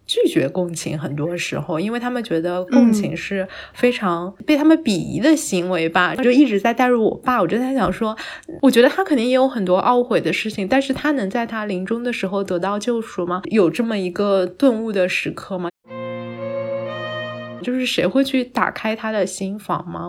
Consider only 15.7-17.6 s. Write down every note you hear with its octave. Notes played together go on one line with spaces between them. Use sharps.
A#2 F3 A#3 C5
C#5
D#5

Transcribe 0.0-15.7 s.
拒绝共情，很多时候，因为他们觉得共情是非常被他们鄙夷的行为吧，就一直在带入我爸。我就在想说，我觉得他肯定也有很多懊悔的事情，但是他能在他临终的时候得到救赎吗？有这么一个顿悟的时刻吗？